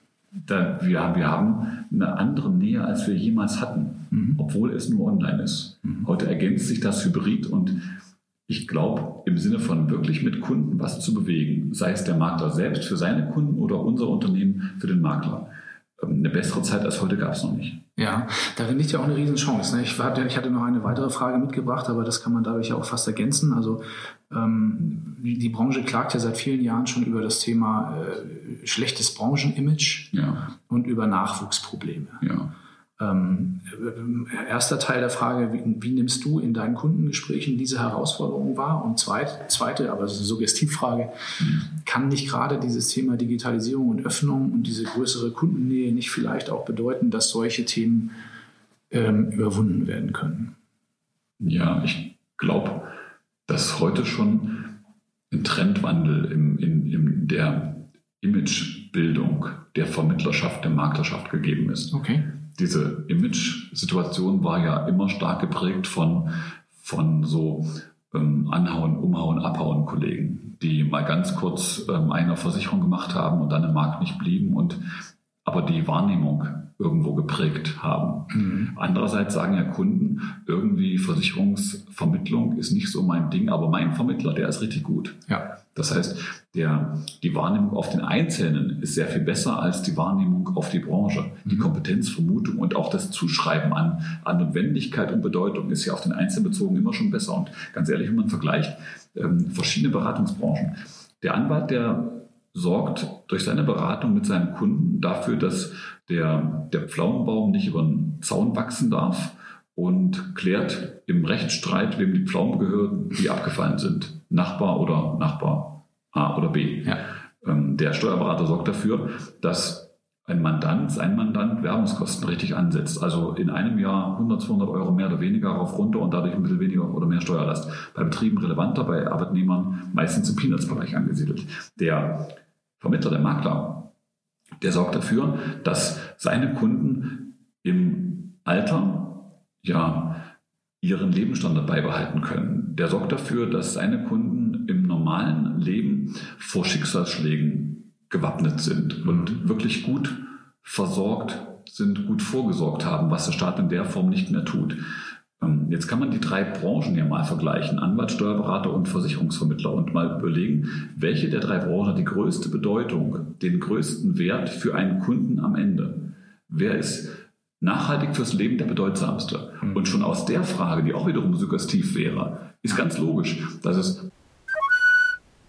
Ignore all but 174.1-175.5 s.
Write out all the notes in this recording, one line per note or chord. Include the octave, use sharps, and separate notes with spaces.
G6
D#5
C#6
F#6